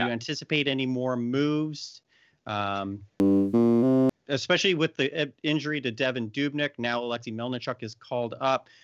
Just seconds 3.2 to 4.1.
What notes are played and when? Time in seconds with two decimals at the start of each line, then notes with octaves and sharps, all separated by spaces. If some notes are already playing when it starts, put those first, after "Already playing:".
Already playing: G2
3.53 A#2
3.83 C3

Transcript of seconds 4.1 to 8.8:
especially with the injury to Devan Dubnyk. Now Alexei Melnichuk is called up.